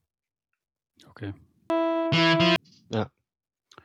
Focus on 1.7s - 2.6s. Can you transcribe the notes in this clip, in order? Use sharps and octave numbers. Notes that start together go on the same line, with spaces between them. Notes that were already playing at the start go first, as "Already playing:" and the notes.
Already playing: E4
E3 E4
F3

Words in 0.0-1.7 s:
Okay.